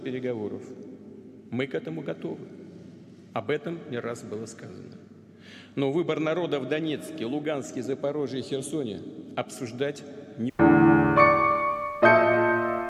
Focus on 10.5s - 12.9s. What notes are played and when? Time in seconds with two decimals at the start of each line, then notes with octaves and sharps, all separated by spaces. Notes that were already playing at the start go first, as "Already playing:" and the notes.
10.59 E2 A2 D3
11.16 D5 C#6 D6 C#7
12.02 A#2 D#5 E5 A5 G6 C#7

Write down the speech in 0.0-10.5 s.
переговоров. Мы к этому готовы. Об этом не раз было сказано. Но выбор народа в Донецке, Луганске, Запорожье и Херсоне обсуждать не